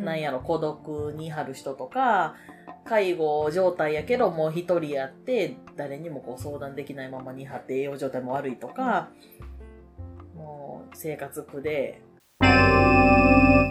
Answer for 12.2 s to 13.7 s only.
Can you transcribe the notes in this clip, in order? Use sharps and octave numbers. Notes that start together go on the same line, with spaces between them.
G1 F#2 C4 D5 D#7 E7